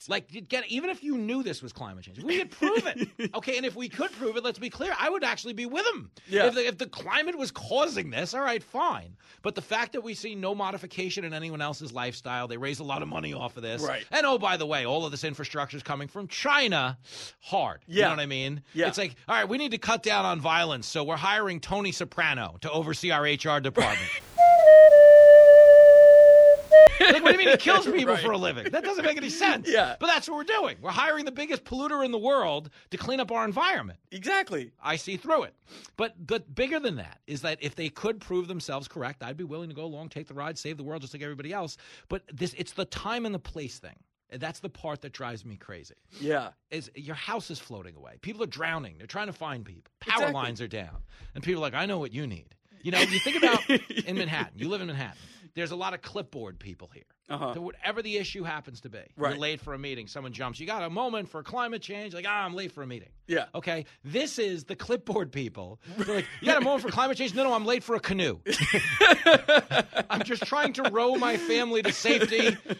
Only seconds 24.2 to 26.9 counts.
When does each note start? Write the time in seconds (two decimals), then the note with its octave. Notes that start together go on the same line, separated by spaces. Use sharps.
24.38 F5
24.57 E5
24.64 D#5
24.90 D5
26.71 D#5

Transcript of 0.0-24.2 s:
Like, get even if you knew this was climate change, we could prove it. Okay, and if we could prove it, let's be clear, I would actually be with them. Yeah. If the, if the climate was causing this, all right, fine. But the fact that we see no modification in anyone else's lifestyle, they raise a lot of money off of this. Right. And oh, by the way, all of this infrastructure is coming from China. Hard. Yeah. You know what I mean? Yeah. It's like, all right, we need to cut down on violence, so we're hiring Tony Soprano to oversee our HR department.